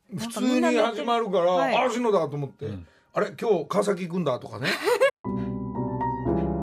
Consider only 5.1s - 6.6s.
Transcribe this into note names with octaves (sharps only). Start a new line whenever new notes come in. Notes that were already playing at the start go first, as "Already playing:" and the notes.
C2 B2 G3 B5
C2 B2 G3 A#5
A5
A#5
C#2 C#3 E3 G3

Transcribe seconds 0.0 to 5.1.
普通に始まるから、はい、あ篠だと思って、あれ？今日川崎行くんだとかね。